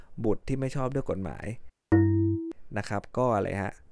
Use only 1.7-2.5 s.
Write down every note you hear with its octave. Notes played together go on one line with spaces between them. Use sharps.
G2 E4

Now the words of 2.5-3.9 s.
นะครับ ก็อะไรฮะ